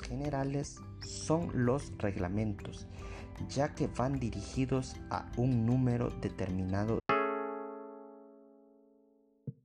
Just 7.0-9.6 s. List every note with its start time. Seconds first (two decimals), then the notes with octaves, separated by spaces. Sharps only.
7.09 A3 C#4 G#4 A4